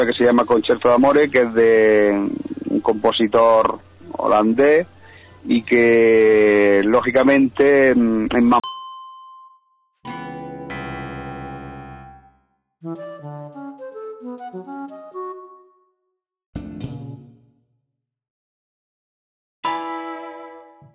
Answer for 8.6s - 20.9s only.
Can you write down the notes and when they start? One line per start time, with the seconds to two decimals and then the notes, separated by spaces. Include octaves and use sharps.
8.64 C6
10.05 C#2 E3 B3 B4 G5
10.70 C2 B6
12.82 E3
12.97 D5
13.21 D3
13.54 C#4
13.79 C5
13.93 A4
14.22 B3
14.39 F#5
14.53 F#3
14.65 C#4
14.90 D#5
15.13 F#4
16.55 G#1 F2 A3 D4
16.83 A#2 C#3
19.65 E4 B4 D5 G#5 B5 E6